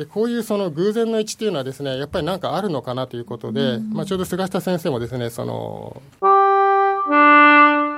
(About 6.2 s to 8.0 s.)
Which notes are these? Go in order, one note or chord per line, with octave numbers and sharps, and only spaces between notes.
G4
D4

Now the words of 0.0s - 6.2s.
でこういうその偶然の位置というのはですね、やっぱりなんかあるのかなということで、まあちょうど菅下先生もですね、その